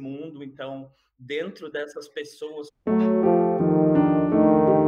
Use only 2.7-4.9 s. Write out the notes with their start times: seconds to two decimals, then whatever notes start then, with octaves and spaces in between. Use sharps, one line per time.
2.87 F#3 A3
3.23 F3 G4
3.59 D#3 F3
3.95 D4
4.31 D#3 A3
4.68 G4